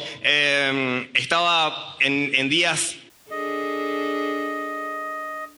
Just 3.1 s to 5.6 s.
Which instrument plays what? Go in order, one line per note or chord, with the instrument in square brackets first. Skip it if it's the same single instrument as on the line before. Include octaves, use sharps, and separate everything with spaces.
[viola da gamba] D4 G#4 A4 [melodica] D#5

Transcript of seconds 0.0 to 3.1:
em, estaba en, días